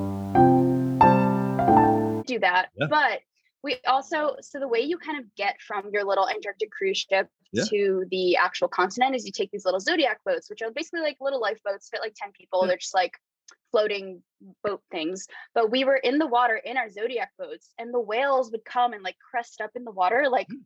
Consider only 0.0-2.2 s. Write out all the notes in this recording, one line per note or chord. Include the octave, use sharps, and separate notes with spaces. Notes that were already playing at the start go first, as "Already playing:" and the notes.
Already playing: G2 G3 D4
C3 F3 C4 G5
C3 G3 C4 A5
F5
A2 A3 D4 G5
A5
G5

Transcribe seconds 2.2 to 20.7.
do that, yeah. but we also so the way you kind of get from your little Antarctic cruise ship yeah. to the actual continent is you take these little zodiac boats, which are basically like little lifeboats, fit like 10 people. Yeah. They're just like floating boat things. But we were in the water in our zodiac boats, and the whales would come and like crest up in the water, like mm.